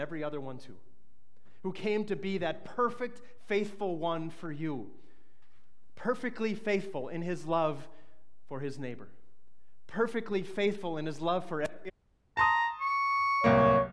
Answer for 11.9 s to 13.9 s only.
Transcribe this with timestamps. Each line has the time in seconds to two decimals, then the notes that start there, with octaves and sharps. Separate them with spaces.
12.37 A5 A#5 C6 D#6
12.81 C#6
13.44 D1 C2 A#3 C#5